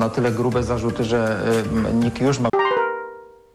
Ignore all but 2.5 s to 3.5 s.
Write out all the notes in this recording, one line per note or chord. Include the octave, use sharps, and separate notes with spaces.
G4
A#5
C6
B4
A#4